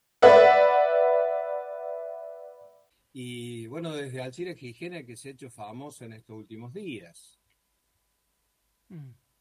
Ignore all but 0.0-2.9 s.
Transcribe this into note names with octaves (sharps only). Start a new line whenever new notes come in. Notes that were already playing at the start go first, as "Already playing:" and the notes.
B4 D5 E5 F#5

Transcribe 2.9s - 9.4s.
y bueno, desde Alcira Gijena que se ha hecho famoso en estos últimos días. Mm.